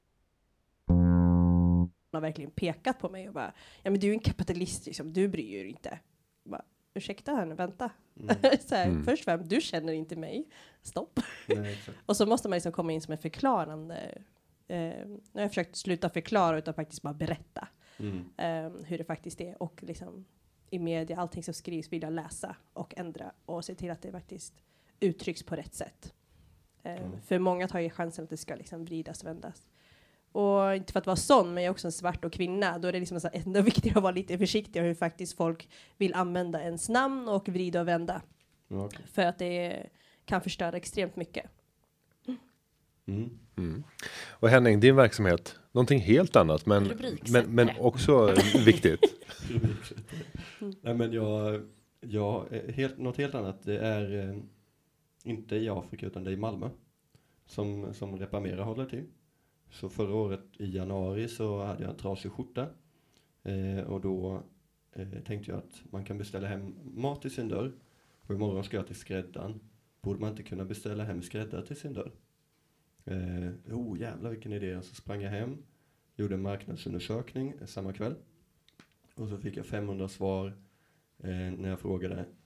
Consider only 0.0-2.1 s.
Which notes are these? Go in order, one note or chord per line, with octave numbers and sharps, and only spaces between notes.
F2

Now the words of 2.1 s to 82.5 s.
har verkligen pekat på mig och bara ja men du är en kapitalist liksom, du bryr dig inte. Bara, Ursäkta henne, vänta. Mm. så här, Mm. Först främst, du känner inte mig. Stopp. Nej. Och så måste man liksom komma in som en förklarande. Eh, nu har jag försökt sluta förklara utan faktiskt bara berätta Mm. eh, hur det faktiskt är. Och liksom i media, allting som skrivs vill jag läsa och ändra och se till att det faktiskt uttrycks på rätt sätt. Eh, Mm. För många tar ju chansen att det ska liksom vridas och vändas. Och inte för att vara sån, men jag är också en svart och kvinna. Då är det liksom så ändå viktigt att vara lite försiktig hur faktiskt folk vill använda ens namn och vrida och vända. Ja, okej. För att det kan förstöra extremt mycket. Mm. Mm. Och Henning, din verksamhet, någonting helt annat, men, men, men också viktigt. Nej, men jag, jag, helt, något helt annat, det är eh, inte i Afrika utan det är i Malmö som, som Repamera håller till. Så förra året i januari så hade jag en trasig skjorta eh, och då eh, tänkte jag att man kan beställa hem mat till sin dörr och imorgon ska jag till skräddaren. Borde man inte kunna beställa hem skräddare till sin dörr? Eh, oh jävlar vilken idé. Så sprang jag hem, gjorde en marknadsundersökning eh, samma kväll. Och så fick jag 500 svar eh, när jag frågade